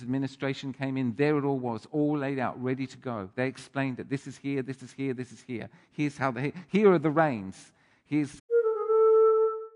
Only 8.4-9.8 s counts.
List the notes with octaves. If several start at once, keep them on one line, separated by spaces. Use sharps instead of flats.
A#4
A4
G#4
A4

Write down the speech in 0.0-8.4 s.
administration came in, there it all was, all laid out, ready to go. They explained that This is here, this is here, this is here. Here's how the, here are the reins. Here's,